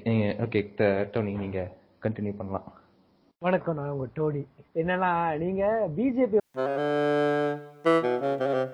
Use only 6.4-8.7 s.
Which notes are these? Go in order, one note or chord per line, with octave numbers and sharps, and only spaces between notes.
C3
C#3
D3
E3
B2
C#3
C3
C#3
C3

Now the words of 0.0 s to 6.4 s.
நீங்கள் ஓகே டோனி நீங்க கண்டினியூ பண்ணலாம். வணக்கம் நான் உங்க டோனி என்னன்னா நீங்க பிஜேபி